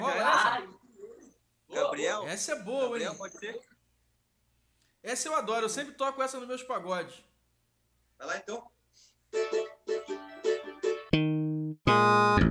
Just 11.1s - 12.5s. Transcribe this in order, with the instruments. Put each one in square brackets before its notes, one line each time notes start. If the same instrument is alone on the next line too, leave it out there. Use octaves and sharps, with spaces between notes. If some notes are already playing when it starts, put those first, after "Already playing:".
[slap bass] D#3
[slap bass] A#2 [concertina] G#3 D#6
[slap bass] A1 F2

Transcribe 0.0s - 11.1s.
Ah, Rola já essa. Gabriel. Essa é boa, Gabriel, hein? pode ser? Essa eu adoro, eu sempre toco essa nos meus pagodes. Vai lá, então.